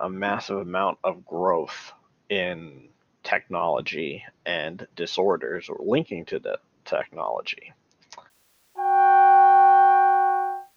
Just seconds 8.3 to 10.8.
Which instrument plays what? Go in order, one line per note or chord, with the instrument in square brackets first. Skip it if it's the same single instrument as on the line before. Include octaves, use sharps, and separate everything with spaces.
[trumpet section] F#4 G5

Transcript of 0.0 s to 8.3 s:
a massive amount of growth in technology and disorders or linking to the technology.